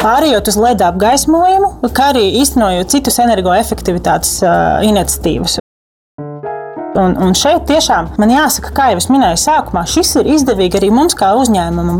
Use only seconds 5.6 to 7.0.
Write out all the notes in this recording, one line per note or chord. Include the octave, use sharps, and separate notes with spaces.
D3
G#4 A#4 E5 F5 G#5
D#4 F4 E5 F#5